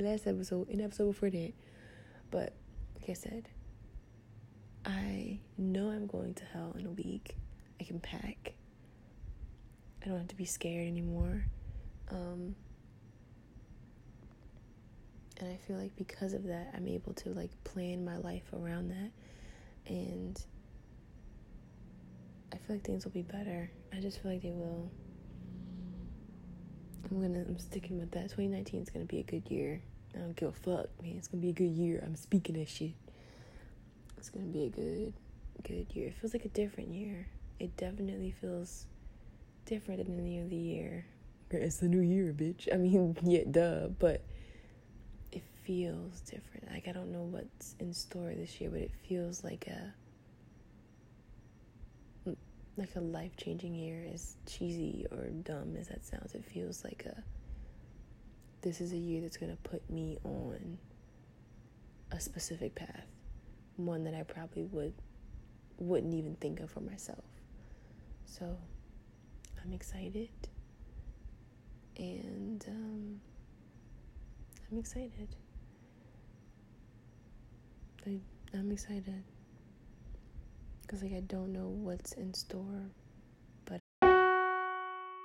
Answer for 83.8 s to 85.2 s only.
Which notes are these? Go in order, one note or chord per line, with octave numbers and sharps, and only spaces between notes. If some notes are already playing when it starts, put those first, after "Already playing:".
F#4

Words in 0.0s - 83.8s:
last episode, in episode before that. But like I said, I know I'm going to hell in a week. I can pack. I don't have to be scared anymore. Um, and I feel like because of that, I'm able to like plan my life around that. And I feel like things will be better. I just feel like they will. I'm gonna I'm sticking with that. 2019 is gonna be a good year. I don't give a fuck, man. It's gonna be a good year. I'm speaking that shit. It's gonna be a good good year. It feels like a different year. It definitely feels different than the end of the year. It's the new year, bitch. I mean, yeah, duh, but it feels different. Like I don't know what's in store this year, but it feels like a like a life changing year, as cheesy or dumb as that sounds, it feels like a this is a year that's gonna put me on a specific path. One that I probably would wouldn't even think of for myself. So I'm excited. And um, I'm excited. I, I'm excited because like I don't know what's in store, but